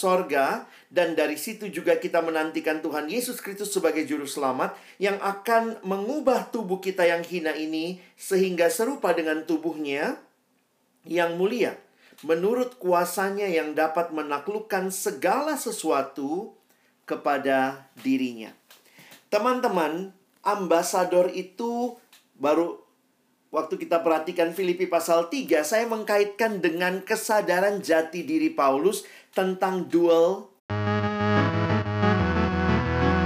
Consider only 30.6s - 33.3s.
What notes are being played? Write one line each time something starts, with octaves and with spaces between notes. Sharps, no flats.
G#2
G#3
G#3
G#2
E3 C#4
G#2
G#2 A3
G#2
F#3 G#3
E2
F#3 A3
E2
B2 A3
E2
F#3 C#4